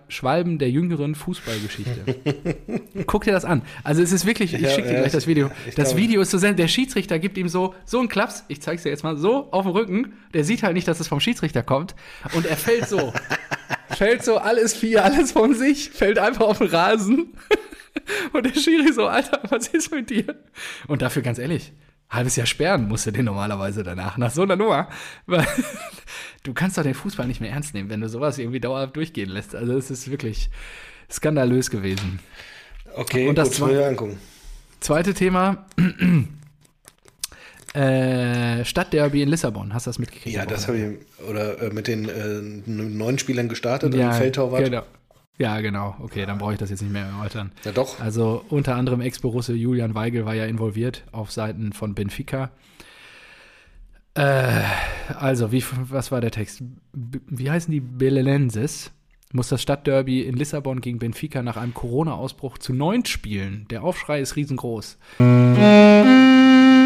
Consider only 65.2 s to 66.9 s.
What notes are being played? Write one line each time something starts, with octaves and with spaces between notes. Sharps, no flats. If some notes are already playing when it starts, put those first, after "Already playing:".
Already playing: B2
G#3
C4